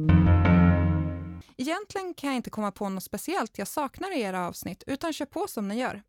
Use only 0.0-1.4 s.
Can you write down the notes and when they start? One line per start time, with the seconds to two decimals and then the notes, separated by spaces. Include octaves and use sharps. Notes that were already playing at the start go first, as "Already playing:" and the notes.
Already playing: D#3
0.09 F2
0.26 F2
0.44 F2